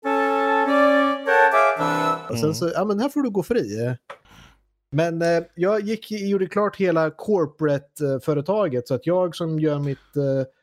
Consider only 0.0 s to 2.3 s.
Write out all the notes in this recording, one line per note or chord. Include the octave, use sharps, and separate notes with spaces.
C#4 A4 A5
C#4 D5
A4 A#4 C#5 F#5 G5 A5
G#4 C#5 E5 F5 D6
C2 E3 D4 B4 E5 E6